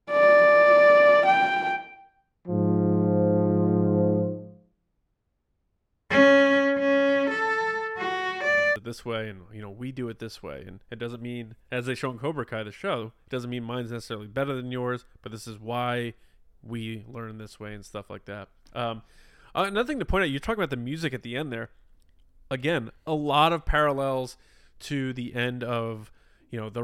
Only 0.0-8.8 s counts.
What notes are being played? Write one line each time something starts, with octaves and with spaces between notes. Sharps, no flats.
D5
G5
G#2 F3
C#4
C#4
A4
F#4
D5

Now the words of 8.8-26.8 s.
it this way, and you know, we do it this way. And it doesn't mean, as they show in Cobra Kai, the show, it doesn't mean mine's necessarily better than yours, but this is why we learn this way and stuff like that. Um, uh, another thing to point out, you talk about the music at the end there. Again, a lot of parallels to the end of you know the